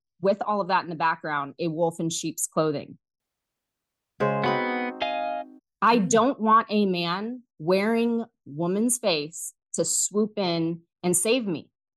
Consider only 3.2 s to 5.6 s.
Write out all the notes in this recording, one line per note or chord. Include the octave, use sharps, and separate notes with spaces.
C#3 G#3 C5
B3 C4 D#4 F#4 B5
D#5 F5 G#5